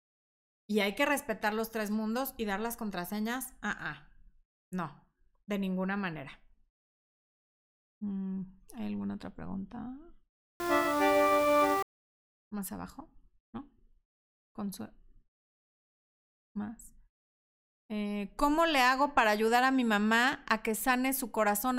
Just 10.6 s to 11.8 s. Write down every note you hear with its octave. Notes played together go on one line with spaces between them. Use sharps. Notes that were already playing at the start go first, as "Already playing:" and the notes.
Already playing: F4
D4 E5
D4
G4 D5
D4
D4
D4
G4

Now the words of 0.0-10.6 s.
Y hay que respetar los tres mundos y dar las contraseñas. Ah, ah. No, de ninguna manera. Mm, ¿Hay alguna otra pregunta?